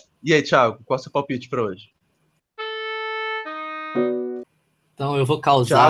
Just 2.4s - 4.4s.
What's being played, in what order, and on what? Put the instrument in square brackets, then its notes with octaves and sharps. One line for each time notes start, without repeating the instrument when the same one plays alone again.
[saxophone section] A4
D#4
[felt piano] B3 F#4 D5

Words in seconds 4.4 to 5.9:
Então, eu vou causar.